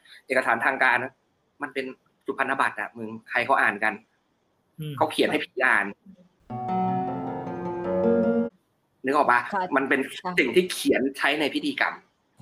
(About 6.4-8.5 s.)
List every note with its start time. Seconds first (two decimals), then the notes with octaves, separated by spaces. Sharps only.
6.50 B2
6.68 F#3
6.88 C3
7.07 F2
7.27 D#3
7.47 F3
7.65 F3
7.84 F#2
8.03 A#3
8.23 A#3